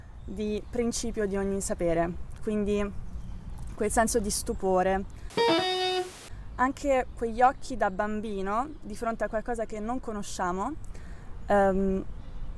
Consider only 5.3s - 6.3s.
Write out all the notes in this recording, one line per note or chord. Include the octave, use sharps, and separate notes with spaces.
A#4
E4
F#4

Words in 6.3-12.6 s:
anche quegli occhi da bambino di fronte a qualcosa che non conosciamo um,